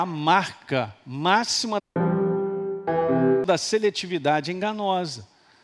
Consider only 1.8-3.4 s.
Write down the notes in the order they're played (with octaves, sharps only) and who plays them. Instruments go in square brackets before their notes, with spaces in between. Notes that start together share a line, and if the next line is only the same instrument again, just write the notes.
[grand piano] F3
G3
E3
C3